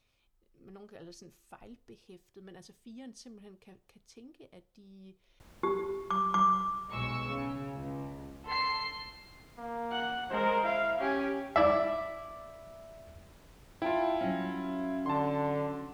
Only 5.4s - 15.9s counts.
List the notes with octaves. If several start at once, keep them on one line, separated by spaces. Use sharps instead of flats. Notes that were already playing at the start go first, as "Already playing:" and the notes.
G4
D6
D6
B1 G#3 C#6 E6
C#3
C#2
A4 C6 C7
A#3
F#5
G#3 A#4 C5
E4 F5
C#4 G4 G#5
E4 D5 E5
E4 F4 G5 A5
F#3 C#4
D3 A5 C6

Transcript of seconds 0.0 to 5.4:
med nogen kalder sådan fejlbehæftet, men altså firen simpelthen kan, kan tænke, at de,